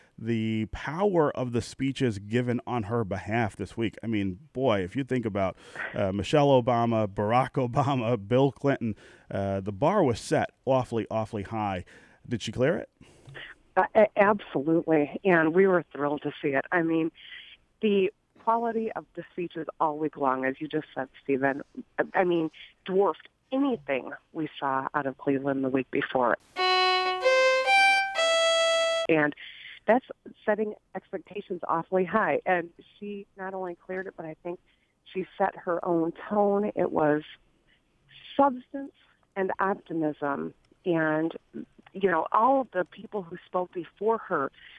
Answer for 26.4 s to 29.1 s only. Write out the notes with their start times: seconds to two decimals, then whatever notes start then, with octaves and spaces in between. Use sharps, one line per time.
26.57 F#4
27.22 C5
27.66 G5
28.16 E5